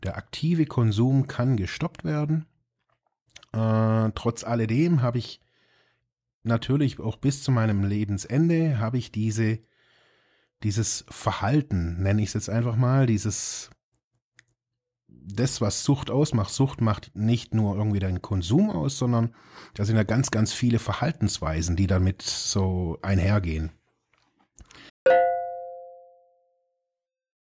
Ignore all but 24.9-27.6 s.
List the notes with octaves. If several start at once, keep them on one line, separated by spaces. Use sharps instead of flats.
C5 F5